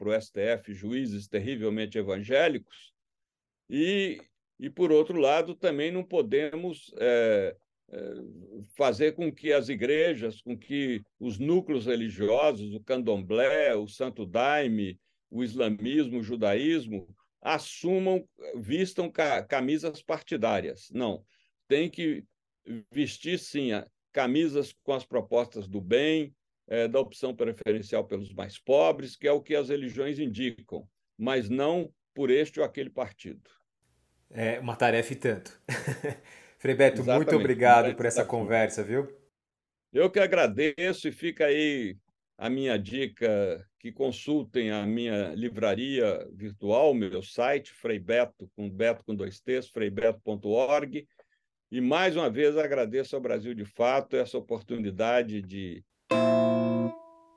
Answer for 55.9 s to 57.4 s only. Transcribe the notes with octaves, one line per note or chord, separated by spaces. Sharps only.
A#2 E4 C5